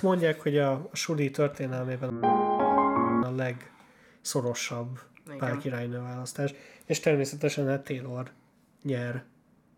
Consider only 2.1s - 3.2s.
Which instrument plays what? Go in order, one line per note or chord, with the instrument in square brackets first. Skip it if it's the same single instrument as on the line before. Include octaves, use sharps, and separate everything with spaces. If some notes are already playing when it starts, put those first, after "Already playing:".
Already playing: [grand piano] A#2
G#3 G5
C#4 G#5
C6
A#2 C#6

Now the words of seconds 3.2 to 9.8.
a legszorosabb Igen. pálkirálynő választás, és természetesen hát Taylor nyer